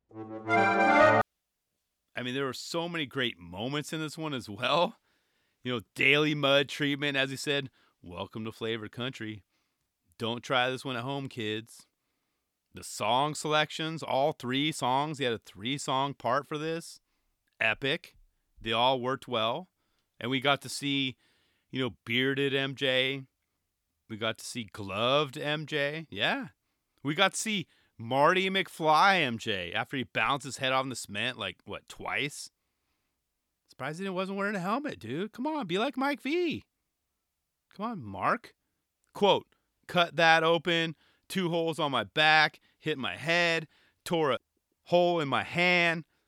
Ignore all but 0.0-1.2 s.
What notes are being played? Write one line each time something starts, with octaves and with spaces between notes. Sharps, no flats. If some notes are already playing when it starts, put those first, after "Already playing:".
A2
A2
A2
F5
G3 G5
A2
G5
D4 F5
A2 D#5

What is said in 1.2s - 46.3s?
I mean, there were so many great moments in this one as well. You know, daily mud treatment, as he said, welcome to flavored country. Don't try this one at home, kids. The song selections, all three songs, he had a three song part for this. Epic. They all worked well. And we got to see, you know, bearded MJ, we got to see gloved MJ. Yeah. We got to see Marty McFly MJ after he bounced his head off the cement like what twice. Surprised he wasn't wearing a helmet, dude. Come on, be like Mike V. Come on, Mark. Quote, cut that open, two holes on my back, hit my head, tore a hole in my hand.